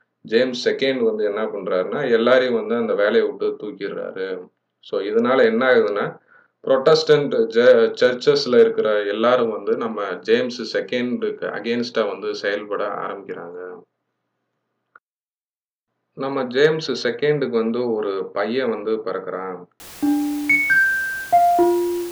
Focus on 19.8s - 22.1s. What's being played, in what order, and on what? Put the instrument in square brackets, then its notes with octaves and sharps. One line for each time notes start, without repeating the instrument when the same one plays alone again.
[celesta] D4
C#7
G6
F5
F4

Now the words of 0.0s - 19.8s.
ஜேம்ஸ் செகண்ட் வந்து என்ன பண்றாருன்னா, எல்லாரையும் வந்து அந்த வேலையை விட்டு தூக்கிடுறாரு ஸோ இதனால என்ன ஆகுதுன்னா, ப்ரொட்டஸ்டன்ட் ஜ சர்ச்சஸ்ல இருக்கிற எல்லாரும் வந்து நம்ம ஜேம்ஸ் செகண்டுக்கு அகேன்ஸ்டாக வந்து செயல்பட ஆரம்பிக்கிறாங்க. நம்ம ஜேம்ஸ் செகண்டுக்கு வந்து ஒரு பையன் வந்து பிறக்கிறான்